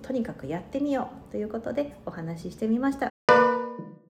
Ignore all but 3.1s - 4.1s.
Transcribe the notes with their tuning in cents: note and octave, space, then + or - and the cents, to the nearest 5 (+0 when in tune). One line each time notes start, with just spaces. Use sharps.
A#3 +0 B4 +0 D5 +35